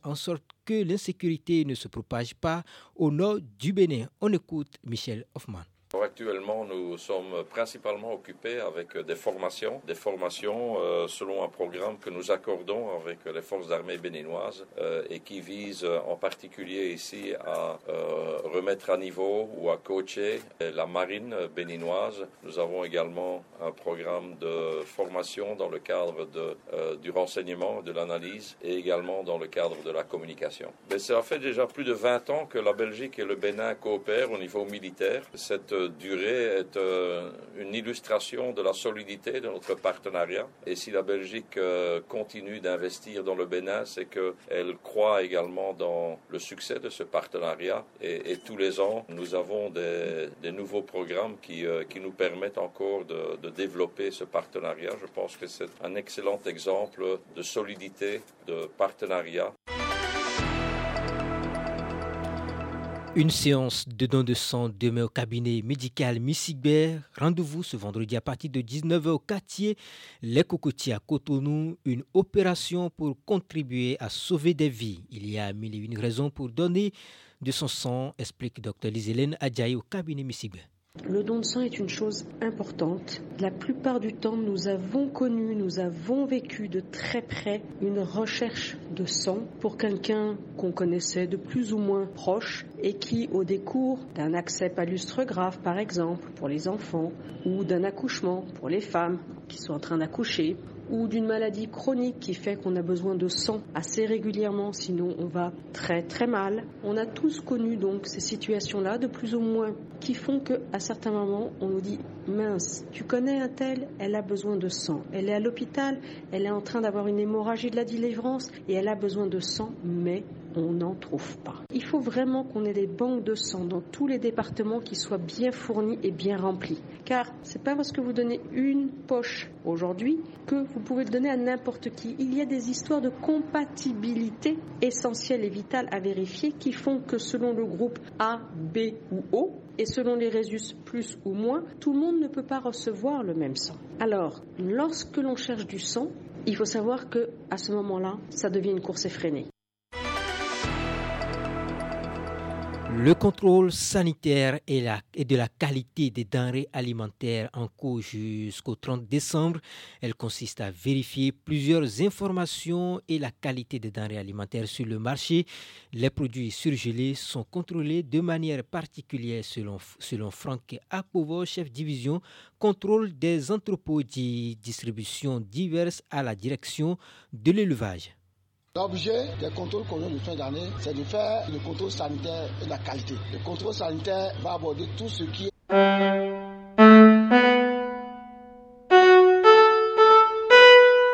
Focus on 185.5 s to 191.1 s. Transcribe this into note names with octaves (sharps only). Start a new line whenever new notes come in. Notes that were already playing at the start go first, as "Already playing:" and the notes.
G3
A3
B3
F#4
A4
A4
B4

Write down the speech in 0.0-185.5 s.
en sorte que l'insécurité ne se propage pas au nord du Bénin. On écoute Michel Hoffman. Actuellement, nous sommes principalement occupés avec des formations, des formations euh, selon un programme que nous accordons avec les forces d'armée béninoises euh, et qui vise en particulier ici à euh, remettre à niveau ou à coacher la marine béninoise. Nous avons également un programme de formation dans le cadre de, du renseignement, de l'analyse et également dans le cadre de la communication. Mais ça fait déjà plus de 20 ans que la Belgique et le Bénin coopèrent au niveau militaire. Cette durée est euh, une illustration de la solidité de notre partenariat. Et si la Belgique euh, continue d'investir dans le Bénin, c'est qu'elle croit également dans le succès de ce partenariat. Et, tous les ans, nous avons des, nouveaux programmes qui, euh, qui nous permettent encore de, de développer ce partenariat. Je pense que c'est un excellent exemple de solidité, de partenariat. Une séance de don de sang demain au cabinet médical Missigbert. Rendez-vous ce vendredi à partir de 19h au quartier Les Cocotiers à Cotonou. Une opération pour contribuer à sauver des vies. Il y a mille et une raisons pour donner de son sang, explique Dr Liselène Adjaye au cabinet Missigbert. Le don de sang est une chose importante. La plupart du temps, nous avons connu, nous avons vécu de très près une recherche de sang pour quelqu'un qu'on connaissait de plus ou moins proche et qui, au décours d'un accès palustre grave, par exemple, pour les enfants, ou d'un accouchement pour les femmes qui sont en train d'accoucher, ou d'une maladie chronique qui fait qu'on a besoin de sang assez régulièrement, sinon on va très très mal. On a tous connu donc ces situations-là, de plus ou moins, qui font que à certains moments on nous dit mince, tu connais un tel, elle a besoin de sang. Elle est à l'hôpital, elle est en train d'avoir une hémorragie de la délivrance et elle a besoin de sang, mais on n'en trouve pas. Il faut vraiment qu'on ait des banques de sang dans tous les départements qui soient bien fournies et bien remplies. Car c'est pas parce que vous donnez une poche aujourd'hui que vous pouvez le donner à n'importe qui. Il y a des histoires de compatibilité essentielles et vitales à vérifier qui font que selon le groupe A, B ou O, et selon les résus plus ou moins, tout le monde ne peut pas recevoir le même sang. Alors, lorsque l'on cherche du sang, il faut savoir que à ce moment-là, ça devient une course effrénée. Le contrôle sanitaire et, de la qualité des denrées alimentaires en cours jusqu'au 30 décembre, elle consiste à vérifier plusieurs informations et la qualité des denrées alimentaires sur le marché. Les produits surgelés sont contrôlés de manière particulière selon, selon Franck Apovo, chef division contrôle des entrepôts de distribution diverses à la direction de l'élevage. L'objet des contrôles qu'on vient de fin d'année, c'est de faire le contrôle sanitaire et la qualité. Le contrôle sanitaire va aborder tout ce qui